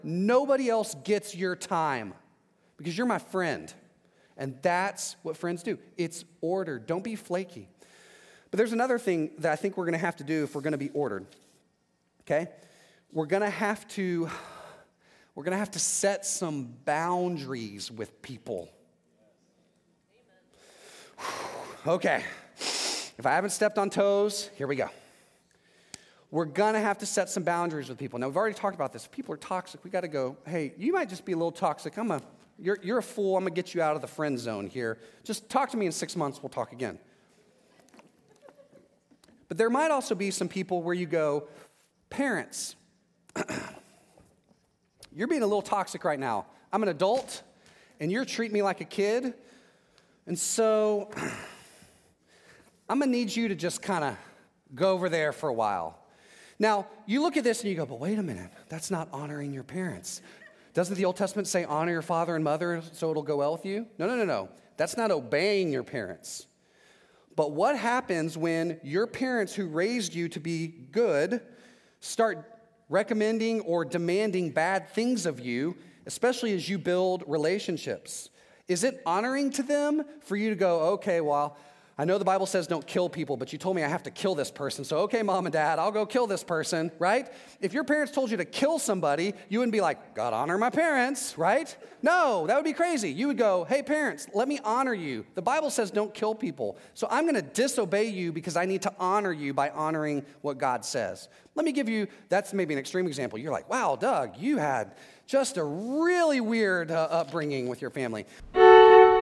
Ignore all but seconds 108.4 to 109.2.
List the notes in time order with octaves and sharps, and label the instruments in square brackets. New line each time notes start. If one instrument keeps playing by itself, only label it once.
[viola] F#4 A4